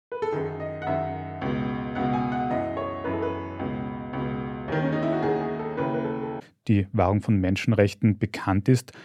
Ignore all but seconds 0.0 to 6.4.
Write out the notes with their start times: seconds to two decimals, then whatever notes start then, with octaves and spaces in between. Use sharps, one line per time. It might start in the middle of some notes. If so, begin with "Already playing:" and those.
0.12 B4
0.22 A4
0.32 F#2 D#3 G#4
0.60 D#5
0.82 F#5
0.87 F#2 D#3 E5
1.41 C#2 B2
1.95 C#2 B2 F#5
2.13 G#5
2.32 F#5
2.50 F#2 E3 D#5
2.77 C#5
3.04 F#2 E3 B4
3.14 A4
3.22 B4
3.59 C#2 B2
4.13 C#2 B2
4.68 D#2 D#3
4.82 C#4
4.92 D#4
5.03 E4
5.12 F#4
5.22 D#2 D#3 G#4
5.41 G#4
5.59 A4
5.77 D#2 C#3 E3 B4
5.94 B4
6.04 A4
6.23 A4